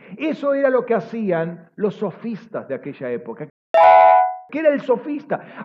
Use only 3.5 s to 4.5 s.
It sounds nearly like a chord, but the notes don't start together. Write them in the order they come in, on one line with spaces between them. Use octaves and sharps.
E5 G#5 B5 F#5